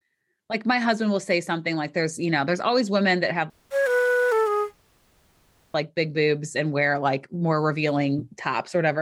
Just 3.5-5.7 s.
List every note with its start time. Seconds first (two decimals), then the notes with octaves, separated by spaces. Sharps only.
3.72 C#5
3.87 B4
4.32 A4
4.47 G#4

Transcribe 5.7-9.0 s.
like big boobs and wear like more revealing tops or whatever.